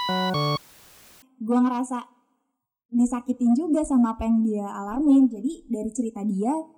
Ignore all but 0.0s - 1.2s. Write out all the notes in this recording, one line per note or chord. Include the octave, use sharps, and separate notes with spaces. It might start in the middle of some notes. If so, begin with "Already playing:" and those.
Already playing: B5
F#3
D3 C#6